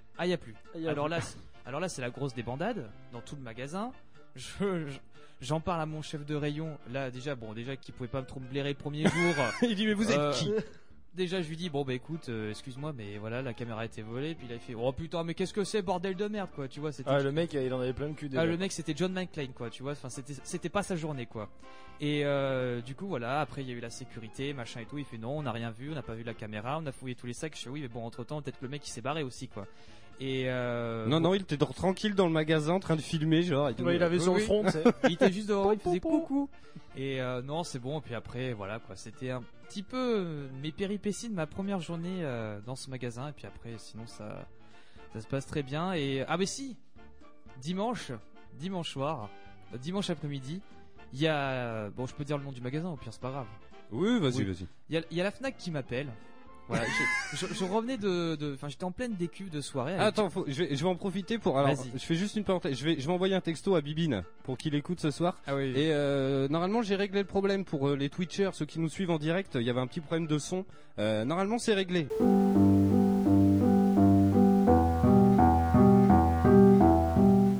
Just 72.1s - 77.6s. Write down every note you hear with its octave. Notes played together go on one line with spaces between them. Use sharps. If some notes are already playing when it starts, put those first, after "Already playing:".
Already playing: A4
G3 B3
G2
G3 B3
G2
G3 B3
G2
G3 B3
E2 B4
B2 G3
E2
B2 G3
E2
B2 G3 G4
E2 E4
B2 G3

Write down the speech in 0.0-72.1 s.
Ah y a plus. Ah, y a alors plus. là, c'est- alors là c'est la grosse débandade dans tout le magasin. Je je- j'en parle à mon chef de rayon. Là déjà bon déjà qui pouvait pas me trop me blairer le premier jour. Il dit mais vous êtes Euh, qui? Déjà, je lui dis bon bah écoute, euh, excuse-moi, mais voilà, la caméra a été volée. Puis là, il fait oh putain, mais qu'est-ce que c'est bordel de merde quoi, tu vois C'était Ah, le mec, il en avait plein le cul déjà. ah, le mec c'était John McClane quoi, tu vois. Enfin c'était c'était pas sa journée quoi. Et euh, du coup voilà, après il y a eu la sécurité, machin et tout. Il fait non, on n'a rien vu, on n'a pas vu la caméra, on a fouillé tous les sacs. Je fais oui, mais bon entre temps peut-être que le mec il s'est barré aussi quoi. Et euh, Non, non, il était tranquille dans le magasin en train de filmer, genre. Ouais, il avait le oui. front, il était juste devant il faisait coucou. Et euh, non, c'est bon. Et puis après, voilà quoi. C'était un petit peu euh, mes péripéties de ma première journée euh, dans ce magasin. Et puis après, sinon ça, ça se passe très bien. Et ah mais si, dimanche, dimanche soir, dimanche après-midi, il y a bon, je peux dire le nom du magasin. Au pire, c'est pas grave. Oui, vas-y, Oui. vas-y. Il y a, il y a la Fnac qui m'appelle. Voilà, je, je, je revenais de, de, enfin, j'étais en pleine décu de soirée. avec- Attends, faut- je vais, je vais en profiter pour. Alors, Vas-y. je fais juste une parenthèse. Je vais, je vais envoyer un texto à Bibine pour qu'il écoute ce soir. Ah oui. Et euh, normalement, j'ai réglé le problème pour euh, les Twitchers, ceux qui nous suivent en direct. Il y avait un petit problème de son. Euh, normalement, c'est réglé.